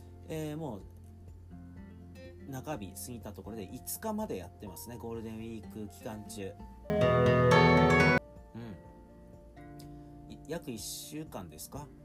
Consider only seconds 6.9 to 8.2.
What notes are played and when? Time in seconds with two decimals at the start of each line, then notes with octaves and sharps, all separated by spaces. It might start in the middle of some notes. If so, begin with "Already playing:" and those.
Already playing: E2 G#3
7.01 B2
7.26 B2
7.51 E2 A4 C#5
7.77 E2
7.90 C#5
8.00 B4